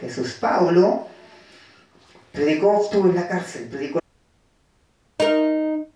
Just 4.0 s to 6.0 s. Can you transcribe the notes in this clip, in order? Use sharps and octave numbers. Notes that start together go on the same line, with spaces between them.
D#4 A#4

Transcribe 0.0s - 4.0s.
Jesús. Pablo predicó, estuvo en la cárcel, predicó